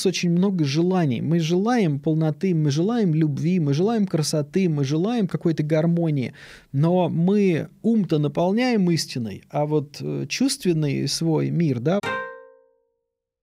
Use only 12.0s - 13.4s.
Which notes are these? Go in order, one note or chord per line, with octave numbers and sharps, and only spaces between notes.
A#4 C5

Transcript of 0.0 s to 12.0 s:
очень много желаний. Мы желаем полноты, мы желаем любви, мы желаем красоты, мы желаем какой-то гармонии. Но мы ум-то наполняем истиной, а вот э, чувственный свой мир, да,